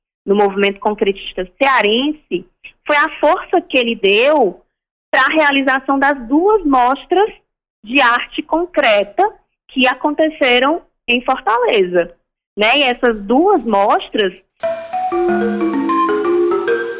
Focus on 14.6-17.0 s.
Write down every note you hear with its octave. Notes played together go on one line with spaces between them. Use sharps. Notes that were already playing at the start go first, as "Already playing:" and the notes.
E5
F#5
F4
G#3
A#4
E4
C#4
C6
G#4
F4
G4
A#4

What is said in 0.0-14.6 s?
no movimento concretista cearense, foi a força que ele deu para a realização das duas mostras de arte concreta que aconteceram em Fortaleza. Né? E essas duas mostras,